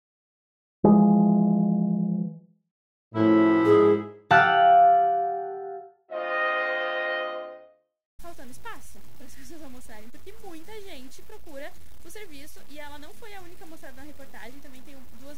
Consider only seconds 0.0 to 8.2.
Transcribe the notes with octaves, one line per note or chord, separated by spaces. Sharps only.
E3 F3 G#3
F#2 A2 F3 E4
G#2 G#3 G#4
G4 F5 F#5 A5 E6
D2 C4 F4 D#5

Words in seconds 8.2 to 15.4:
faltando espaço para as pessoas almoçarem, porque muita gente procura o serviço e ela não foi a única mostrada na reportagem. Também tem duas